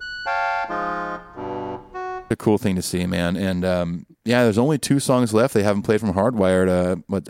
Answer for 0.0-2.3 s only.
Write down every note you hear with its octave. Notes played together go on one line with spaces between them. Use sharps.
F#6
C#5 F5 G5 A5
F3 G#3 D#4 F4
G2 B2
F#4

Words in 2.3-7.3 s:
a cool thing to see, man. And um, yeah, there's only two songs left they haven't played from Hardwired. Uh, what